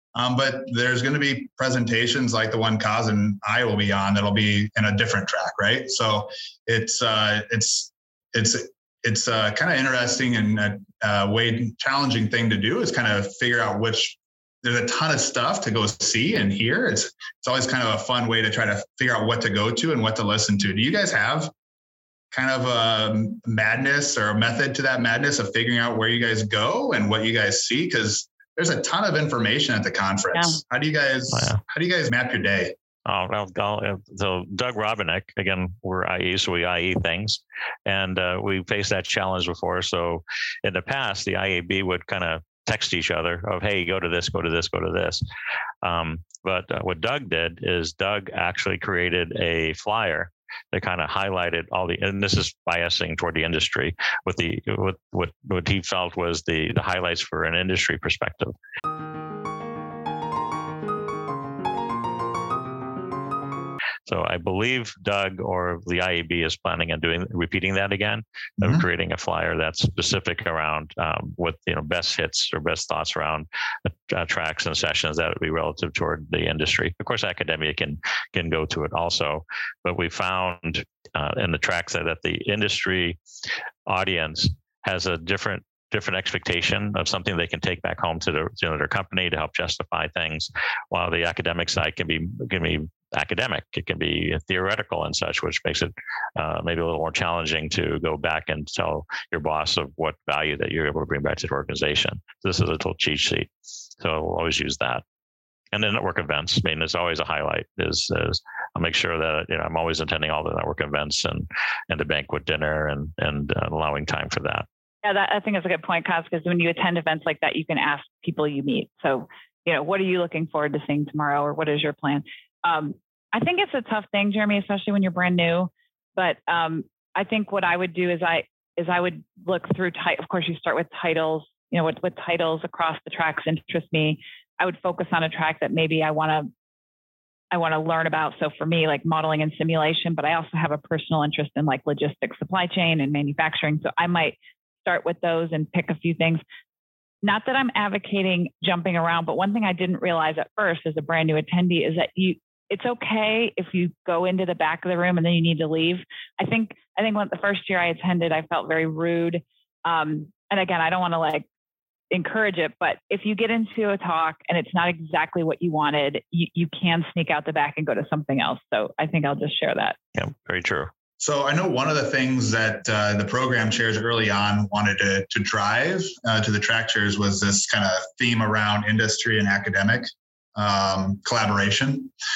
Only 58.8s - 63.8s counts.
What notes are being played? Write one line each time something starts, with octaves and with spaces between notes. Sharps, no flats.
D#3 D#6
D#3
D#3
G#3
D#3 C#6
A#3
D#3
A#3
D#3 G#5
D#3 A#5
C6
D#3 A#5
D#3 C#6
D#3
G#3
D#6
G#3
D#3 C#6
C#3 C6
C#3
F#3
G#5
A#3 A#5
A#2 C6
F3 A#5
A#2 C6
F3 C#6
C3 D#6
C3
C3
F#3
C#3 C6
C#3 D#6
C#3
F3 C#6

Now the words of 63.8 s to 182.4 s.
So I believe Doug or the IAB is planning on doing, repeating that again, mm-hmm. of creating a flyer that's specific around um, what, you know, best hits or best thoughts around uh, tracks and sessions that would be relative toward the industry. Of course, academia can, can go to it also, but we found uh, in the tracks that, that the industry audience has a different different expectation of something they can take back home to their, you know, their company to help justify things, while the academic side can be can be academic, it can be theoretical and such, which makes it uh, maybe a little more challenging to go back and tell your boss of what value that you're able to bring back to the organization. This is a little cheat sheet, so we'll always use that. And then network events. I mean, it's always a highlight. Is, is I'll make sure that you know I'm always attending all the network events and and the banquet dinner and and uh, allowing time for that. Yeah, that, I think that's a good point, Kaz, because when you attend events like that, you can ask people you meet. So, you know, what are you looking forward to seeing tomorrow or what is your plan? Um, I think it's a tough thing, Jeremy, especially when you're brand new. But um, I think what I would do is I is I would look through. Ti- of course, you start with titles. You know, what what titles across the tracks interest me. I would focus on a track that maybe I want to I want to learn about. So for me, like modeling and simulation, but I also have a personal interest in like logistics, supply chain, and manufacturing. So I might start with those and pick a few things. Not that I'm advocating jumping around, but one thing I didn't realize at first as a brand new attendee is that you it's okay if you go into the back of the room and then you need to leave. I think I think when the first year I attended, I felt very rude. Um, and again, I don't want to like encourage it, but if you get into a talk and it's not exactly what you wanted, you, you can sneak out the back and go to something else. So I think I'll just share that. Yeah, very true. So I know one of the things that uh, the program chairs early on wanted to, to drive uh, to the track chairs was this kind of theme around industry and academic um, collaboration.